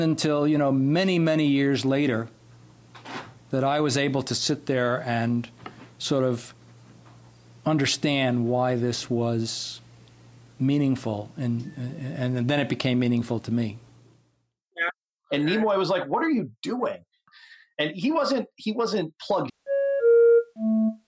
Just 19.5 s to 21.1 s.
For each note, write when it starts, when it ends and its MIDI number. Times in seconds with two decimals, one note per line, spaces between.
19.68 19.99 73
20.01 20.38 70
20.58 20.88 57